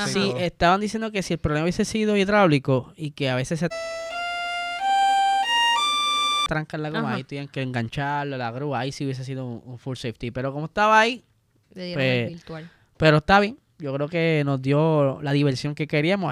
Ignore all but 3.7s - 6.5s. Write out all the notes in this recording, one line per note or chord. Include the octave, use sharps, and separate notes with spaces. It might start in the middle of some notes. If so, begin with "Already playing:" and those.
Already playing: E5
F5
G5
A#5
D6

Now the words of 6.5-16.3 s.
tranca la goma, Ajá. ahí tienen que engancharlo, la grúa, ahí sí hubiese sido un, un full safety. Pero como estaba ahí, Le dieron el Pues, virtual. pero está bien. Yo creo que nos dio la diversión que queríamos.